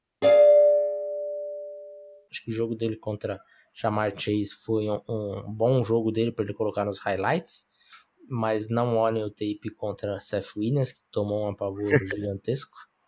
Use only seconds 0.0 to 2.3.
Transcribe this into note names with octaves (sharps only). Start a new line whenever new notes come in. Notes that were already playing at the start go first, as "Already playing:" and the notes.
G#4 D5 F5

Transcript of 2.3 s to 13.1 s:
Acho que o jogo dele contra Jamar Chase foi um, um bom jogo dele para ele colocar nos highlights. Mas não olhem o tape contra Seth Williams, que tomou um apavoro gigantesco.